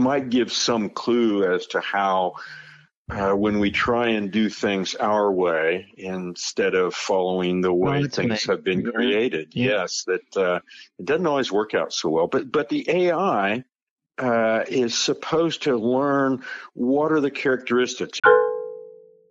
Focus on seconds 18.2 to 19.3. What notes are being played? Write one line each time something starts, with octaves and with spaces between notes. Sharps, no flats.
A4 B4 G#5 C6 F6 F#6